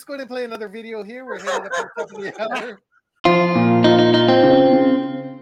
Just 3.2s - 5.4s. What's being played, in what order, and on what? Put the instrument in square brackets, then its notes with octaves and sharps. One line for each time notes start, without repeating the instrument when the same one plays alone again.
[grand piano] F3 [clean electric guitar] F4
[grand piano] A#2
[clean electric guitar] D#4 [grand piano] F4
[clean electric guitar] D#4
[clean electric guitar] D#4 [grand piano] F4
[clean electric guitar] C4
[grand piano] C#3
C#3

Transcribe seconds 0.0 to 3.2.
go ahead and play another video here. We're headed up to the top of the hour.